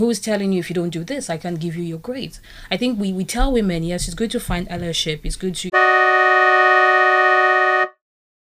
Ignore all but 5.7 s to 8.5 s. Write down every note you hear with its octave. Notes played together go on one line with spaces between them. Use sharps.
F#4 D5 D#5